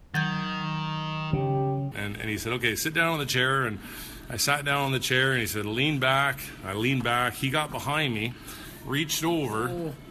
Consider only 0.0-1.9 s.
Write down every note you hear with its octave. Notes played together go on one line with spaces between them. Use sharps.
D#3 F#3 G6 G#6
C#3 G4